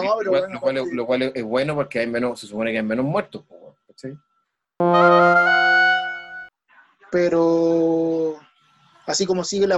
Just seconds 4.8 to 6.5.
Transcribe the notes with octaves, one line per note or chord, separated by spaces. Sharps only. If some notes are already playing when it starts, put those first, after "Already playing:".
Already playing: F3
D#5
F5
D#5
F5
F5
F#5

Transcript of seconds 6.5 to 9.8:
pero así como sigue la